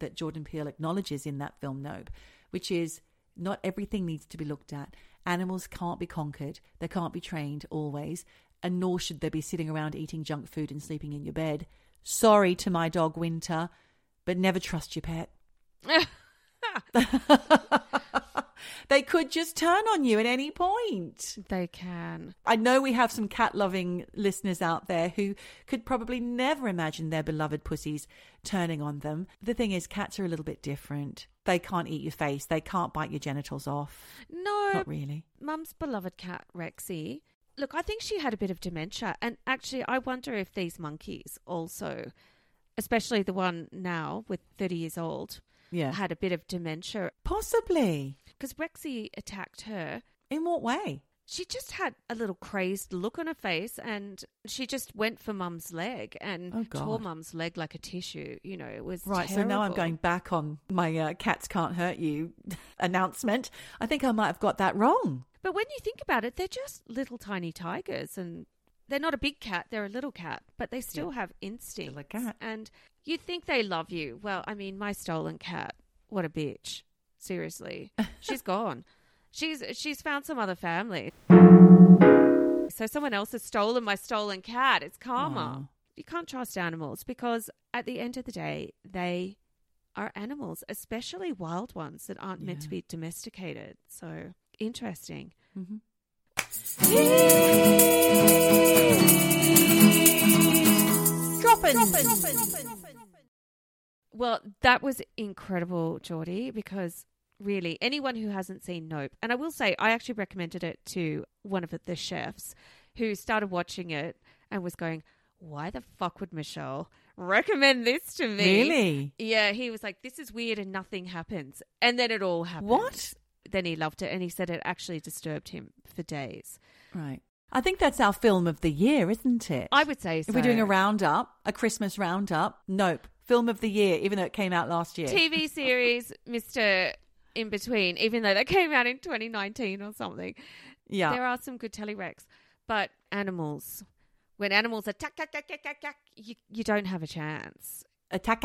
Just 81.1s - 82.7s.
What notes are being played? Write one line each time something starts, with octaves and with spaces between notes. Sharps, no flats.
F3 F#3 D#4 F4 A4
C#4 D#4 F4 G#4 B4 D#5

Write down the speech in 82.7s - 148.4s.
So someone else has stolen my stolen cat. It's karma. You can't trust animals because at the end of the day, they are animals, especially wild ones that aren't meant to be domesticated. So interesting. Mm-hmm. Dropping. Well, that was incredible, Geordie, because really anyone who hasn't seen Nope, and I will say I actually recommended it to one of the chefs who started watching it and was going, Why the fuck would Michelle recommend this to me? Really? Yeah, he was like, This is weird and nothing happens. And then it all happened. What? Then he loved it and he said it actually disturbed him for days. Right. I think that's our film of the year, isn't it? I would say so. If we're doing a roundup, a Christmas roundup, nope. Film of the year, even though it came out last year. TV series, Mr. Inbetween, even though that came out in 2019 or something. yeah. There are some good telerecs, but animals, when animals attack, attack, attack, attack, attack, you, you don't have a chance. Attack,